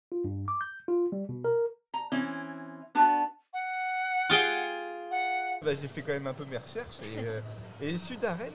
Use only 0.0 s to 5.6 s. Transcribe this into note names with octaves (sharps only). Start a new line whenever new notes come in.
F4
G2
D6
G6
F4
G3
B2
A#4
A#5
E3 C4 C#4 E4
B3 D4 F#4 A5
F#5
F4 G#4 G5
F#5